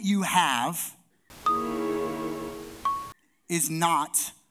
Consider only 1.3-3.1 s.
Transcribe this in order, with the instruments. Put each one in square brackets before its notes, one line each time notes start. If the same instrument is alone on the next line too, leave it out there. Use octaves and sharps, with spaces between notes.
[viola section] D#3 A#3 E4 G#4 C#5 [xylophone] D#6
[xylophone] C#6